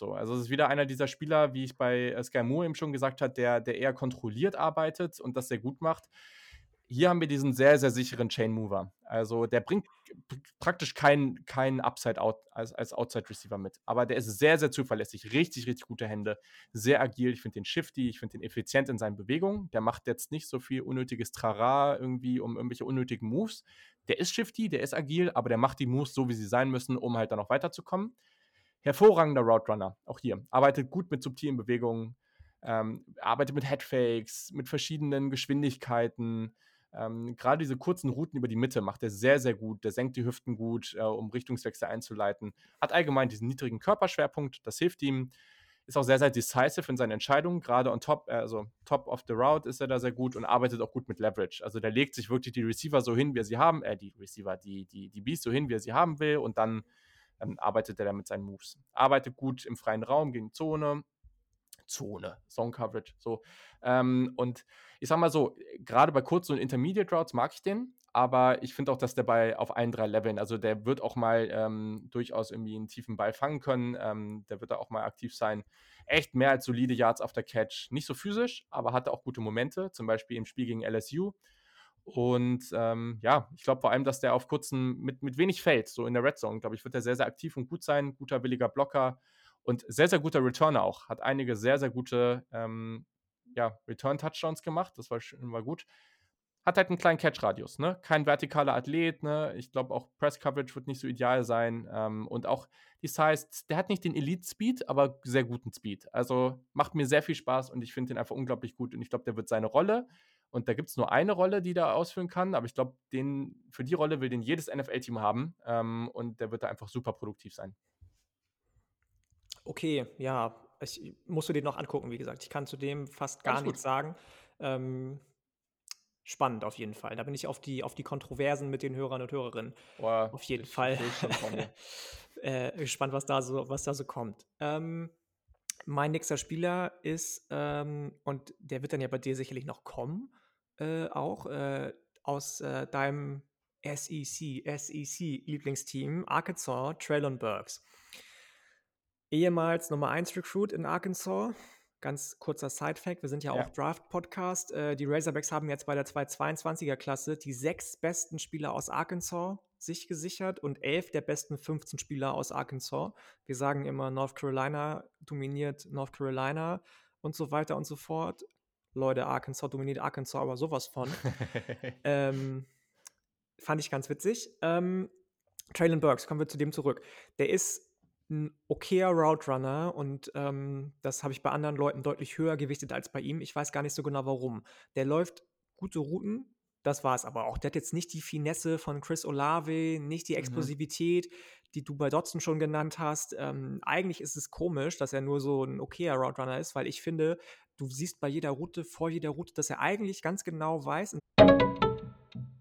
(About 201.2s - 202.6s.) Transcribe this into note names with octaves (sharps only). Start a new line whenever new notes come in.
F#2 E3 G#3
C#5
B4
A4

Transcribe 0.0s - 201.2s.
So. Also es ist wieder einer dieser Spieler, wie ich bei äh, Sky Moore eben schon gesagt habe, der, der eher kontrolliert arbeitet und das sehr gut macht. Hier haben wir diesen sehr, sehr sicheren Chain Mover. Also der bringt praktisch keinen kein Upside out als, als Outside Receiver mit. Aber der ist sehr, sehr zuverlässig. Richtig, richtig gute Hände. Sehr agil. Ich finde den shifty. Ich finde den effizient in seinen Bewegungen. Der macht jetzt nicht so viel unnötiges Trara irgendwie um irgendwelche unnötigen Moves. Der ist shifty, der ist agil, aber der macht die Moves so, wie sie sein müssen, um halt dann noch weiterzukommen. Hervorragender Route Runner. Auch hier. Arbeitet gut mit subtilen Bewegungen. Ähm, arbeitet mit Headfakes, mit verschiedenen Geschwindigkeiten. Ähm, Gerade diese kurzen Routen über die Mitte macht er sehr, sehr gut. Der senkt die Hüften gut, äh, um Richtungswechsel einzuleiten. Hat allgemein diesen niedrigen Körperschwerpunkt, das hilft ihm. Ist auch sehr, sehr decisive in seinen Entscheidungen. Gerade on top, also top of the route ist er da sehr gut und arbeitet auch gut mit Leverage. Also der legt sich wirklich die Receiver so hin, wie er sie haben, äh, die Receiver, die, die, die Bees so hin, wie er sie haben will und dann ähm, arbeitet er da mit seinen Moves. Arbeitet gut im freien Raum gegen Zone, Zone, Zone Coverage, so. Ähm, und ich sag mal so, gerade bei kurzen und Intermediate Routes mag ich den, aber ich finde auch, dass der bei auf allen drei Leveln, also der wird auch mal ähm, durchaus irgendwie einen tiefen Ball fangen können, ähm, der wird da auch mal aktiv sein. Echt mehr als solide Yards auf der Catch. Nicht so physisch, aber hatte auch gute Momente, zum Beispiel im Spiel gegen LSU. Und ähm, ja, ich glaube vor allem, dass der auf kurzen, mit, mit wenig Feld, so in der Red Zone, glaube ich, wird er sehr, sehr aktiv und gut sein. Guter, williger Blocker. Und sehr, sehr guter Returner auch. Hat einige sehr, sehr gute ähm, ja, Return-Touchdowns gemacht. Das war, war gut. Hat halt einen kleinen Catch-Radius, ne? Kein vertikaler Athlet, ne? Ich glaube auch Press-Coverage wird nicht so ideal sein. Ähm, und auch die Size, der hat nicht den Elite-Speed, aber sehr guten Speed. Also macht mir sehr viel Spaß und ich finde den einfach unglaublich gut. Und ich glaube, der wird seine Rolle und da gibt es nur eine Rolle, die der ausfüllen kann, aber ich glaube, für die Rolle will den jedes NFL-Team haben ähm, und der wird da einfach super produktiv sein. Okay, ja, ich musst du den noch angucken, wie gesagt. Ich kann zu dem fast gar nichts sagen. Ähm, spannend auf jeden Fall. Da bin ich auf die, auf die Kontroversen mit den Hörern und Hörerinnen. Boah, auf jeden ich, Fall. äh, gespannt, was da so, was da so kommt. Ähm, mein nächster Spieler ist, ähm, und der wird dann ja bei dir sicherlich noch kommen, äh, auch äh, aus äh, deinem SEC, SEC-Lieblingsteam, Arkansas, Traylon Burks ehemals Nummer 1 Recruit in Arkansas, Ganz kurzer Side-Fact, wir sind ja, Ja. auch Draft-Podcast. Äh, die Razorbacks haben jetzt bei der 222er-Klasse die sechs besten Spieler aus Arkansas sich gesichert und elf der besten 15 Spieler aus Arkansas. Wir sagen immer, North Carolina dominiert North Carolina und so weiter und so fort. Leute, Arkansas dominiert Arkansas aber sowas von. ähm, fand ich ganz witzig. Ähm, Traylon Burks, kommen wir zu dem zurück. Der ist ein okayer Route und ähm, das habe ich bei anderen Leuten deutlich höher gewichtet als bei ihm. Ich weiß gar nicht so genau warum. Der läuft gute Routen, das war es aber auch. Der hat jetzt nicht die Finesse von Chris Olave, nicht die Mhm. Explosivität, die du bei Dotson schon genannt hast. Ähm, eigentlich ist es komisch, dass er nur so ein okayer Route Runner ist, weil ich finde, du siehst bei jeder Route, vor jeder Route, dass er eigentlich ganz genau weiß, in